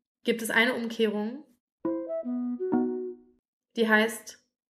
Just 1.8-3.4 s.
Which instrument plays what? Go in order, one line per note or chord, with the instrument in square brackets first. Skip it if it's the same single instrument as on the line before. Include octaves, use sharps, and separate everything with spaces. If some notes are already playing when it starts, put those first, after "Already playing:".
[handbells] E4 [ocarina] C5
[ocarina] E5
B3
F#4
[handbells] B3 D#4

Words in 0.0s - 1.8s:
gibt es eine Umkehrung,